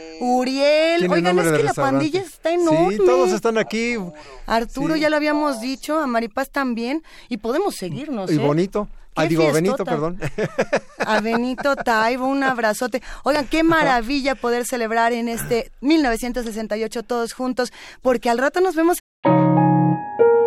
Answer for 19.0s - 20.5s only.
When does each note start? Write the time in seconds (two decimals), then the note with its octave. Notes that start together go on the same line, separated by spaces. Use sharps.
19.25 C#3 F3 D#4 C#5 A#5
19.57 G#5
20.19 A#4